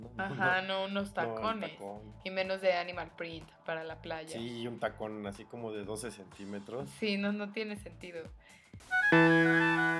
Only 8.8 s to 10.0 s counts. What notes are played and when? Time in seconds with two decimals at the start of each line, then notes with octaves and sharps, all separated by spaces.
8.91 F#5
9.02 G#5
9.12 E3 A5
9.29 G#5
9.45 F#5
9.53 G#5
9.60 A5
9.77 F#5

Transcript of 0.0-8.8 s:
¿no? Ajá, no, unos no tacones. tacón. Y menos de animal print para la playa. Sí, y un tacón así como de 12 centímetros. Sí, no, no tiene sentido.